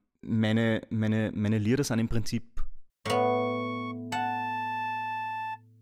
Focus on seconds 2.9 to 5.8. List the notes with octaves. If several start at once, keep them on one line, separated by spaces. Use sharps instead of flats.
A2 B3 C#6
F#5 A5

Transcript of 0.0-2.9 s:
meine, meine, meine Lieder sind im Prinzip